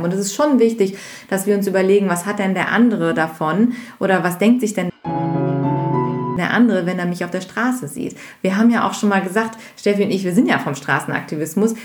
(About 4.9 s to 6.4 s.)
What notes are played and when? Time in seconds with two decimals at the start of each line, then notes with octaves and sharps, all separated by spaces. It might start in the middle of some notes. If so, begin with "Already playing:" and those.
5.05 C#3 E3 G#5
5.34 C#3 F#3
5.63 C#3 E3 A5
5.92 B2 F#3 B5